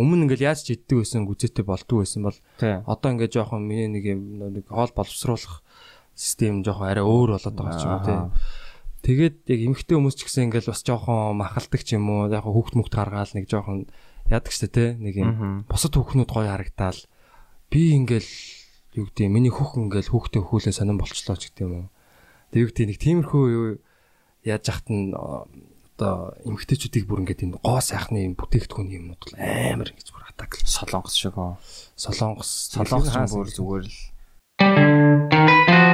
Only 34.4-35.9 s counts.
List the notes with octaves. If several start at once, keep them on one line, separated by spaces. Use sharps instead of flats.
G3
D3
D#3
B4
F3 F#4